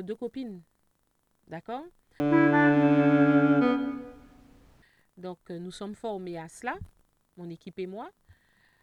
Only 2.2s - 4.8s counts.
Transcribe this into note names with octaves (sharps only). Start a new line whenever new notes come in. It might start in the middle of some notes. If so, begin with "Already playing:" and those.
Already playing: D3
E4
D4
C#4
B3